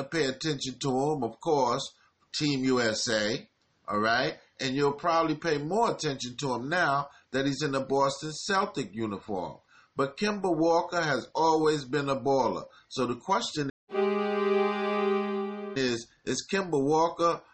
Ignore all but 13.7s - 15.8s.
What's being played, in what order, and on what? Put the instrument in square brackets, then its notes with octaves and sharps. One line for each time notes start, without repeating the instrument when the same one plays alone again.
[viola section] G#3 G4